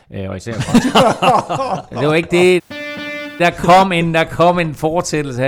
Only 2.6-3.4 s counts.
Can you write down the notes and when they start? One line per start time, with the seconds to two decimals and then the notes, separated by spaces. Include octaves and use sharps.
2.71 D4
2.98 D4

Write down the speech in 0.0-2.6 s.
øh, og især det var ikke det.